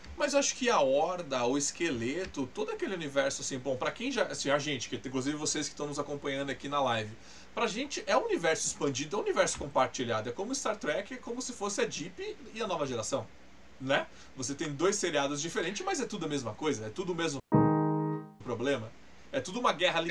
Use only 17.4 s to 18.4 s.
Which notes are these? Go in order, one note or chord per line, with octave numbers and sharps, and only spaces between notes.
D#3 G#3 D#4